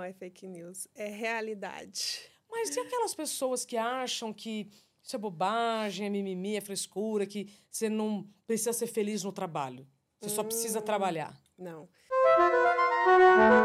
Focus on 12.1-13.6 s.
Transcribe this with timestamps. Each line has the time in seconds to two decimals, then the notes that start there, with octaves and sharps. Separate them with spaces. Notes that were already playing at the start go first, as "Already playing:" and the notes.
12.11 C5
12.25 E5
12.38 F4
12.53 B4
12.64 F5
12.78 C6
12.91 A#5
13.05 F#4
13.18 F#4
13.37 A3
13.50 B4